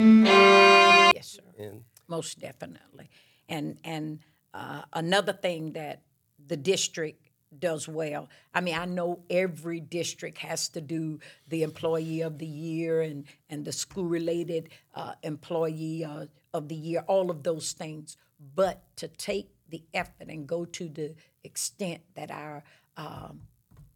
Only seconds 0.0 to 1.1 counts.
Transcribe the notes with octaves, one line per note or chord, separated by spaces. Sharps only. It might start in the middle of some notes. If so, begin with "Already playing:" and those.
Already playing: A3
G3 F4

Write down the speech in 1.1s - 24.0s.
Yes, sir. And most definitely. And and uh, another thing that the district does well. I mean, I know every district has to do the employee of the year and and the school related uh, employee uh, of the year, all of those things. But to take the effort and go to the extent that our um,